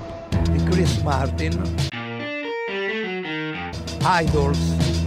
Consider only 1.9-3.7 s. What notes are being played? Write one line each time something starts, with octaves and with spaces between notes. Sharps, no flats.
A#2
D4
A#4
G3
A3
F#3
D#3
F2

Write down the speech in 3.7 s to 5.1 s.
Idols.